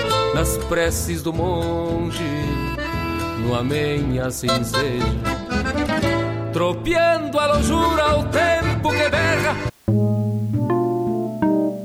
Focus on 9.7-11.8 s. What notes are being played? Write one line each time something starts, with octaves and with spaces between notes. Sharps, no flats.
A2 G#3
B2 D4
F4
A3
G3 D#4